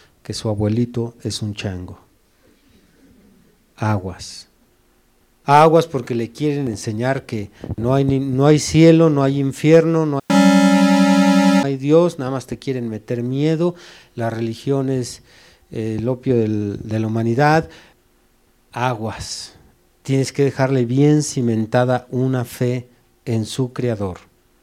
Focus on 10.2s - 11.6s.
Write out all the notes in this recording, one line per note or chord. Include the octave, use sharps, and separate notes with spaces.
F#3 G3 C#4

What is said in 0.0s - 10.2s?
que su abuelito es un chango. aguas. Aguas porque le quieren enseñar que no hay, no hay cielo, no hay infierno, no